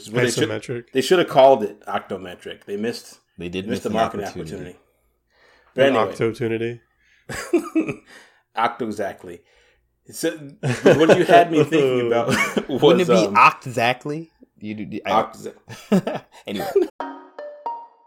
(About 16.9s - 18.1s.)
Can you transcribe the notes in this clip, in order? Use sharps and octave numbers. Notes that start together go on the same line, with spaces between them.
C#4 D#4 F#4
D5
A#5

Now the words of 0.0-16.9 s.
is what they should they should have called it octometric. They missed They did missed miss the marketing opportunity. opportunity. But An anyway, Octotunity. octo exactly. So, what you had me thinking about was Wouldn't it be um, oct exactly? You do. I, oct- anyway,